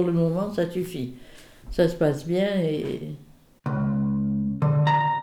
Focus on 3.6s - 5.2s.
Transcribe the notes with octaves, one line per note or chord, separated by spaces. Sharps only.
C#2
D3
A#5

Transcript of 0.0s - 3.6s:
le moment, ça suffit. Ça se passe bien et